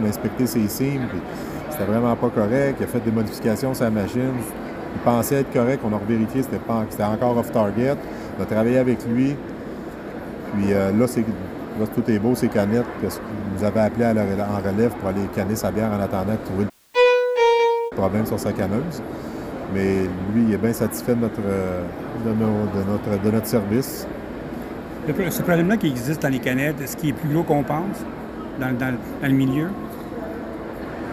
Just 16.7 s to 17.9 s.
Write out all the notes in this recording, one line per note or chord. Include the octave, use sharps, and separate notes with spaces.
B4
A#4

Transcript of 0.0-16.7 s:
On a inspecté ses puis c'était vraiment pas correct. Il a fait des modifications sur la machine. Il pensait être correct. On a revérifié, c'était, pas, c'était encore off target. On a travaillé avec lui. Puis euh, là, c'est, là, tout est beau, ces canettes, parce qu'il nous avait appelé en relève pour aller canner sa bière en attendant de trouver le